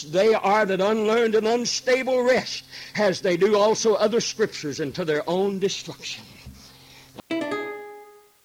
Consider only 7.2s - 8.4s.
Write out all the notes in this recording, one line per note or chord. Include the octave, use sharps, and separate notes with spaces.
E4
D4
G#4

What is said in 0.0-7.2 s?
they are that unlearned and unstable rest, as they do also other scriptures into their own destruction. In